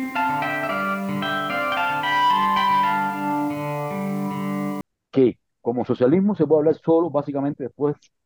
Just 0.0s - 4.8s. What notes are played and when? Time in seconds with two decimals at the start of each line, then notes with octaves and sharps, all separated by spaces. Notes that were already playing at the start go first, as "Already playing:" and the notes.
Already playing: C4
0.15 F5 A5
0.29 D3
0.42 E5 G5
0.63 E5
0.69 G3 D5 F5
1.09 D3
1.22 E5 G5
1.50 C4 D5 F5
1.72 G5
1.77 F5 A5
1.90 D3
2.03 G5 B5
2.30 G3 A5 C6
2.56 G5 B5
2.70 D3
2.83 F5 A5
3.10 D4
3.50 D3
3.91 G3
4.31 D3